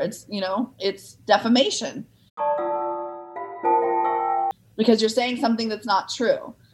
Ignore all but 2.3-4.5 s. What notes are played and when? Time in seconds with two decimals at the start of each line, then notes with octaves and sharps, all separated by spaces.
2.37 D5 A5 A#5 C#6 D#6
2.58 F4 D5 F#5 D#6 E6
3.36 G4 F5 B5
3.63 F4 A#4 C5 G5 A5 D#6
3.82 E5 G5 C6
4.04 E5 G5 G#5 C#6 E6